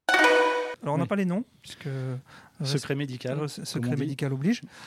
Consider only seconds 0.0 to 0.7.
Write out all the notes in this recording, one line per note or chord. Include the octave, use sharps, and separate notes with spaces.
F#5
F#4
D#4
B4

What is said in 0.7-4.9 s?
Alors on n'a pas les noms puisque secret médical. secret médical oblige.